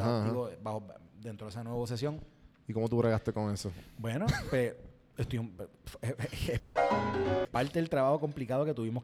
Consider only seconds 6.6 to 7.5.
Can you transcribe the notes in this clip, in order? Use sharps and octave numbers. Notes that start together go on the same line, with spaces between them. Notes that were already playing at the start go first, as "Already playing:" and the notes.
B4 C#5 D#5 F5 G5
F1 A#2 G#3 B5
F#1 G4
G#1 C#4 F#4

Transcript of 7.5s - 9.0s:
parte del trabajo complicado que tuvimos